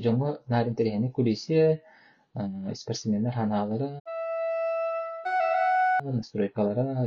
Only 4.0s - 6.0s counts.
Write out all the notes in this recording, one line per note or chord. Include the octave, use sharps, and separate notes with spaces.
E5
F#5
E5
F#5